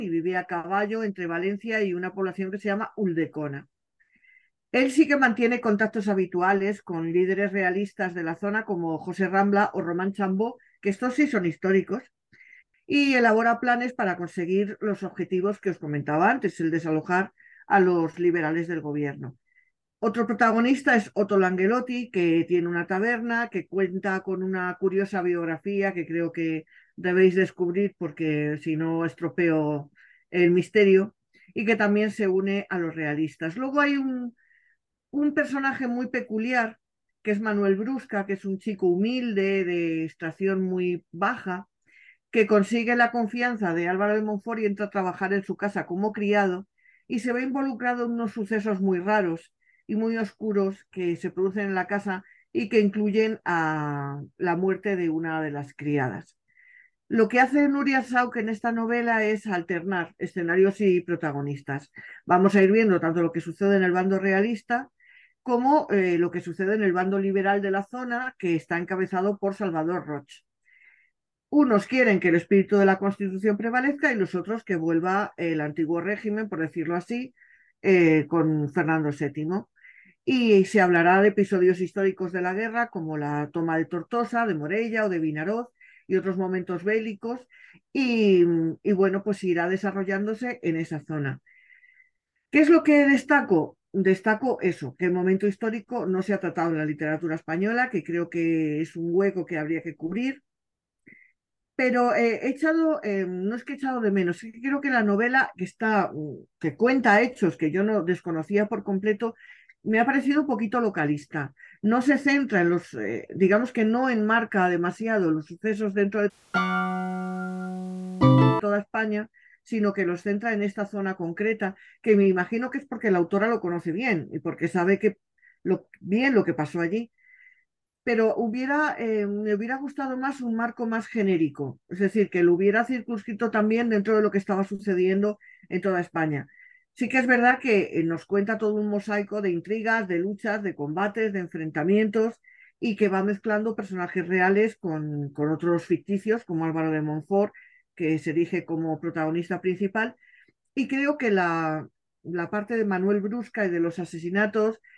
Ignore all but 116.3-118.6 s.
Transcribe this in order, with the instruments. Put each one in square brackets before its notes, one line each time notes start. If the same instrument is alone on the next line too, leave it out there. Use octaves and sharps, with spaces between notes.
[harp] F#3 F#5 D6 [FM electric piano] F6
[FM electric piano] C3 C4 D#4 [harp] B5 D6
[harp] E4 A4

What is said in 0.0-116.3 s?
y vive a caballo entre Valencia y una población que se llama Uldecona. Él sí que mantiene contactos habituales con líderes realistas de la zona como José Rambla o Román Chambó, que estos sí son históricos, y elabora planes para conseguir los objetivos que os comentaba antes, el desalojar a los liberales del gobierno. Otro protagonista es Otto Langelotti, que tiene una taberna, que cuenta con una curiosa biografía que creo que debéis descubrir porque si no estropeo el misterio, y que también se une a los realistas. Luego hay un, un personaje muy peculiar, que es Manuel Brusca, que es un chico humilde, de extracción muy baja, que consigue la confianza de Álvaro de Monfort y entra a trabajar en su casa como criado y se ve involucrado en unos sucesos muy raros y muy oscuros que se producen en la casa y que incluyen a la muerte de una de las criadas. Lo que hace Nuria Sauk en esta novela es alternar escenarios y protagonistas. Vamos a ir viendo tanto lo que sucede en el bando realista como eh, lo que sucede en el bando liberal de la zona, que está encabezado por Salvador Roch. Unos quieren que el espíritu de la Constitución prevalezca y los otros que vuelva el antiguo régimen, por decirlo así, eh, con Fernando VII. Y se hablará de episodios históricos de la guerra, como la toma de Tortosa, de Morella o de Vinaroz, y otros momentos bélicos, y, y bueno, pues irá desarrollándose en esa zona. ¿Qué es lo que destaco? Destaco eso, que el momento histórico no se ha tratado en la literatura española, que creo que es un hueco que habría que cubrir, pero eh, he echado, eh, no es que he echado de menos, creo que la novela que está, que cuenta hechos que yo no desconocía por completo, me ha parecido un poquito localista. No se centra en los, eh, digamos que no enmarca demasiado los sucesos dentro de